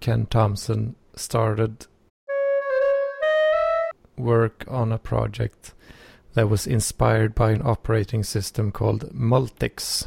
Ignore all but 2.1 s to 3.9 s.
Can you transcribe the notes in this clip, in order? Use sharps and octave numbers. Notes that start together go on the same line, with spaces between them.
C#5
C#5
C5
C#5
D#5
E5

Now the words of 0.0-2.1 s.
Ken Thompson started